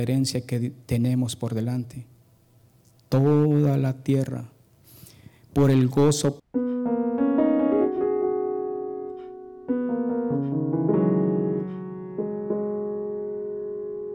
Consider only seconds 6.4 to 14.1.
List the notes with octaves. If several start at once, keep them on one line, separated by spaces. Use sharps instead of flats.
B3
A#3
C#4
D#4
C#4
G#4
F#4
F#4
G#4
F#4
B3
A#3
A#3
C#3
D#3
E3
G#3
F#3
G#3
G#3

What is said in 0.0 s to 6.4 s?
herencia que tenemos por delante. Toda la tierra, por el gozo